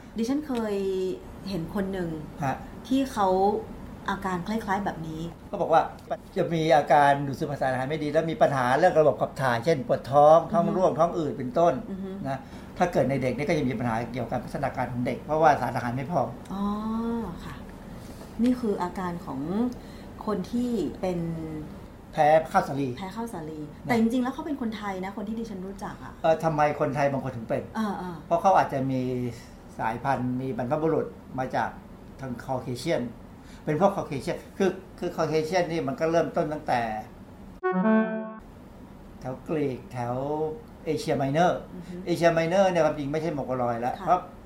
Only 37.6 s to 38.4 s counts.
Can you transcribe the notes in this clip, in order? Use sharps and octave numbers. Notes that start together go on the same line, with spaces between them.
F#4
F#3
A3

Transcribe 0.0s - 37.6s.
ดิฉันเคยเห็นคนหนึ่งฮะที่เขาอาการคล้าย ๆ แบบนี้ ก็บอกว่าจะมีอาการดูดซึมอาหารไม่ดี แล้วมีปัญหาเรื่องระบบขับถ่าย เช่นปวดท้องท้องอือฮึร่วงท้องอืดเป็นต้นอือฮึ นะถ้าเกิดในเด็กนี่ก็จะมีปัญหาเกี่ยวกับพัฒนาการของเด็ก เพราะว่าสารอาหารไม่พออ๋อค่ะนี่คืออาการของคนที่เป็นแพ้ข้าวสาลี แพ้ข้าวสาลี แต่จริงๆ แล้วเขาเป็นคนไทยนะ คนที่ดิฉันรู้จักอะเออทำไมคนไทยบางคนถึงเป็นอ่าอ่าเพราะเขาอาจจะมีสายพันธุ์มีบรรพบุรุษมาจากทางคอเคเชียนเป็นพวกคอเคเชียน คือคือคอเคเชียนนี่มันก็เริ่มต้นตั้งแต่